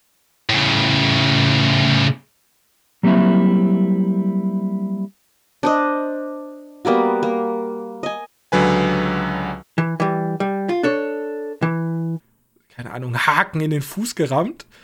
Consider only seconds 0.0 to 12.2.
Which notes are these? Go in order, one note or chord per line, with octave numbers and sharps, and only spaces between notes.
A2 C#3
F#3 G3 A#3 C4 E4 E5
D4 C5 D#5
G3 A#3 B3 F#4
A#3
D#5 G#5
C#2 D3 F#3 B4 G#5
E3
E3 G3
G3
F4
D4 A4 C#5
E3